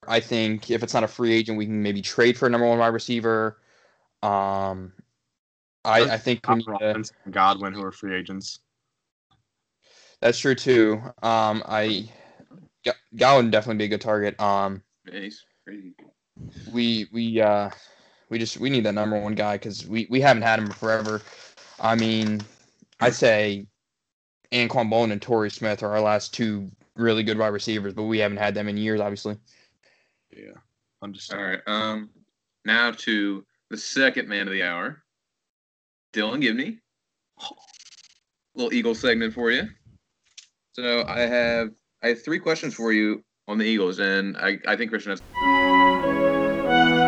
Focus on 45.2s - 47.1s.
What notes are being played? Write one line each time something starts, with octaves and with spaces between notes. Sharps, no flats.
F#3 C#4 B5
E3 G#3 C#4 C#5
E3 B3 F#5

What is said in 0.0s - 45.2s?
I think if it's not a free agent, we can maybe trade for a number one wide receiver. Um, I I think we need to, and Godwin, who are free agents. that's true too. Um, I Go- Gowan definitely be a good target. Um, he's crazy. we we uh we just we need that number one guy because we we haven't had him forever. I mean, I'd say Anquan Boldin and Torrey Smith are our last two really good wide receivers, but we haven't had them in years, obviously. Yeah. I'm just All right. Um. Now to the second man of the hour, Dylan Gibney. Little Eagle segment for you. So I have I have three questions for you on the Eagles, and I, I think Christian has